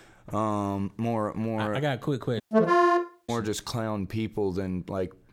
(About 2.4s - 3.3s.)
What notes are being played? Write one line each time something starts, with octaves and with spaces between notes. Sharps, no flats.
A3
F3
F4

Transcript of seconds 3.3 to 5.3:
More just clown people than like